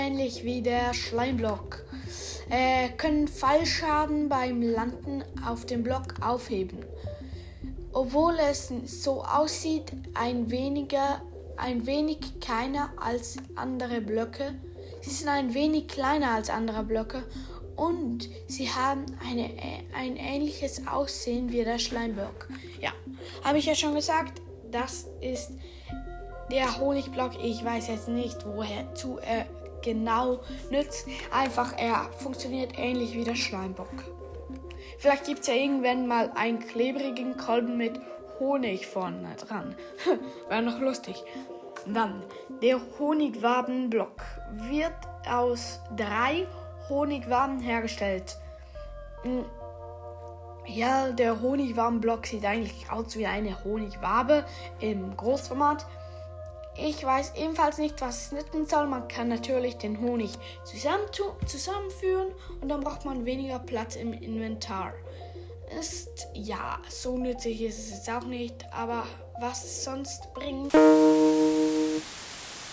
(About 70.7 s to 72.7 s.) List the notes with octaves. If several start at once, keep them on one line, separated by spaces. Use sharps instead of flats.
D#4 A#4